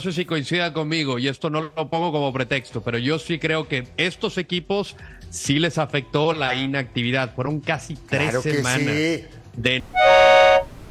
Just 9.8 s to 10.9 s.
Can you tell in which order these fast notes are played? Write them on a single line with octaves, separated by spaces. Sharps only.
F#5 D#5 C#5 A#5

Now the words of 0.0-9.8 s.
sé si coincida conmigo, y esto no lo pongo como pretexto, pero yo sí creo que estos equipos sí les afectó la inactividad. Fueron casi tres Claro semanas. sí. De